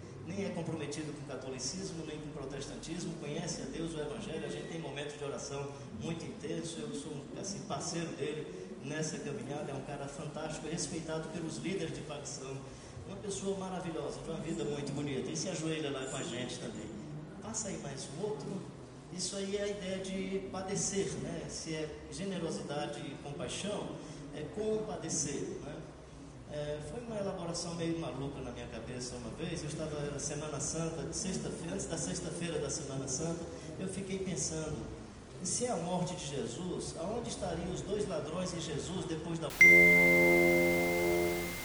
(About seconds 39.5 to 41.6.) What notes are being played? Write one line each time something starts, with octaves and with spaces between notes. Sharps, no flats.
F2 F3 C7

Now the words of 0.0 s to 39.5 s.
Nem é comprometido com o catolicismo, nem com o protestantismo, conhece a Deus, o Evangelho. A gente tem momentos de oração muito intensos. Eu sou assim, parceiro dele nessa caminhada. É um cara fantástico, respeitado pelos líderes de facção uma pessoa maravilhosa, de uma vida muito bonita, e se ajoelha lá com a gente também. Passa aí mais um outro. Isso aí é a ideia de padecer, né? Se é generosidade e compaixão, é compadecer, né? É, foi uma elaboração meio maluca na minha cabeça uma vez. Eu estava na Semana Santa, sexta antes da sexta-feira da Semana Santa, eu fiquei pensando: se é a morte de Jesus, aonde estariam os dois ladrões e Jesus depois da